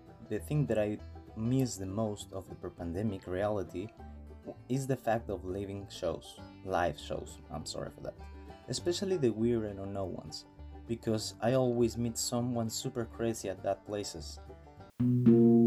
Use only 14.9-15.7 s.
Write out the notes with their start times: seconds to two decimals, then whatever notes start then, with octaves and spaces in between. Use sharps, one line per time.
15.00 B2
15.26 A#3 F4